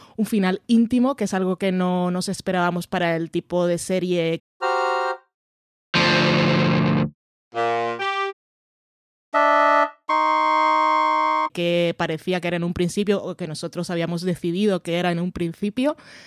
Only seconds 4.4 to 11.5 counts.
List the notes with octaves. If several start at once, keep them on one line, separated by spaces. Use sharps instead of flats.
F#4 G4 C5 A#5 F6
D2 F3
A#2
G4
D4 D#5 E5
D#4 C6 C#6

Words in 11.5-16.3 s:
que parecía que era en un principio o que nosotros habíamos decidido que era en un principio.